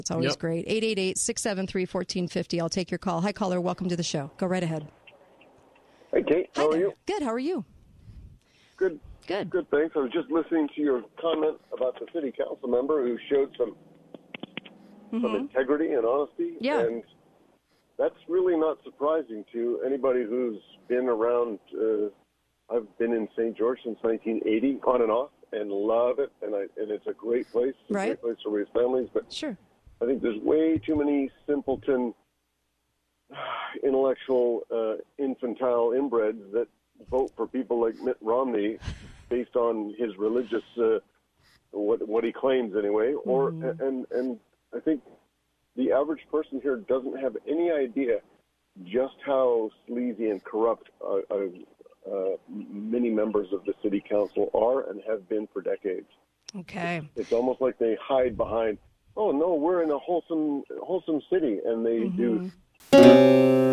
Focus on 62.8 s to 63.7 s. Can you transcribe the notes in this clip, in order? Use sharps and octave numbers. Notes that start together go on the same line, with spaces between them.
C#4
B2
C3